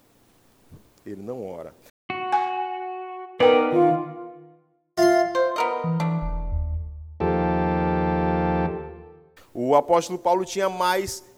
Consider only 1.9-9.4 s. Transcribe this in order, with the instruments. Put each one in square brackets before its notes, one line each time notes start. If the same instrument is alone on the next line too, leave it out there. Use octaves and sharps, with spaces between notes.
[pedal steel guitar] F#4
[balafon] G#5
[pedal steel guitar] B3 D#4 D5 [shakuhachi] A#4 [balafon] B4 G5
[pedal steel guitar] D#3 [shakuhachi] F4
[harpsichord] F4 C6 [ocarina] E5
[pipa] C5
B3 A#4 D#5
[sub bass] E3
[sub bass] E3 [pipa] A3 D4
[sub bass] E1
D#2
[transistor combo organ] D#2 F3 G4 A4